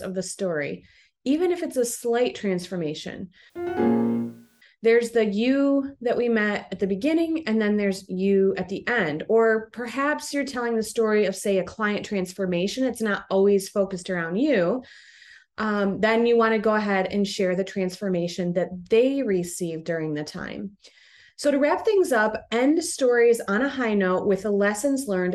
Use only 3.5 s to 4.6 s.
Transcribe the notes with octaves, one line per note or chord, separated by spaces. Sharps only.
F4
F#4
A#2 F3 A#3 C#4 G#4